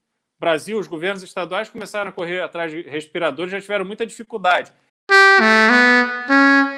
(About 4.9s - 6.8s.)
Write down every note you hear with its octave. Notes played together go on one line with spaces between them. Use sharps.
G4
A3
B3
C#4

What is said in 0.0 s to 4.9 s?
Brasil, os governos estaduais começaram a correr atrás de respiradores, já tiveram muita dificuldade.